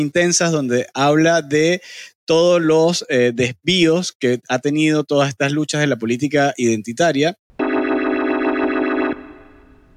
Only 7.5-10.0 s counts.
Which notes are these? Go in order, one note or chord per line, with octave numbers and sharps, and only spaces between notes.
C4 D4 D#4 F#4 G#4 E5